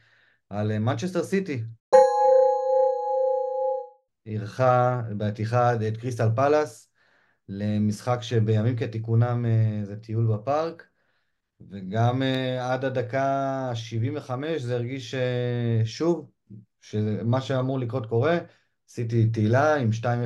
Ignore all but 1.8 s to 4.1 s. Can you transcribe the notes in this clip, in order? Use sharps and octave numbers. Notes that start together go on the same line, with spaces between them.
B4 C5 G#5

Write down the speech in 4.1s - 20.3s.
אירחה בתיחד את קריסטל פלאס, למשחק שבימים כתיקונם זה טיול בפארק, וגם עד הדקה ה-75 זה הרגיש שוב, שמה שאמור לקרות קורה, סיטי תהילה עם 2-0